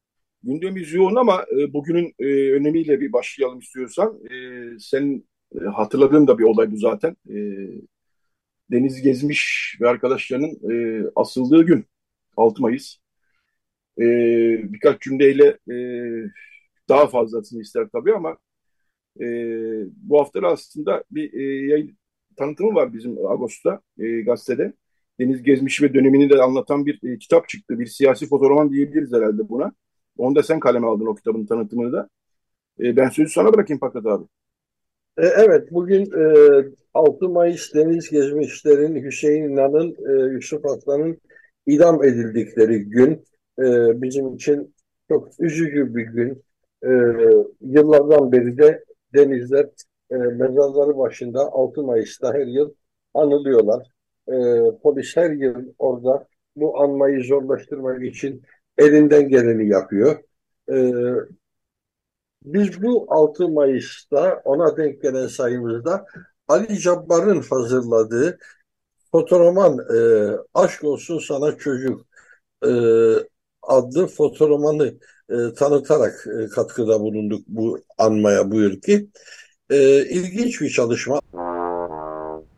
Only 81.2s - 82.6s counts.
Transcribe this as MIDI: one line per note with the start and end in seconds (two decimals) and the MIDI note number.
81.34 81.83 41
81.87 82.35 39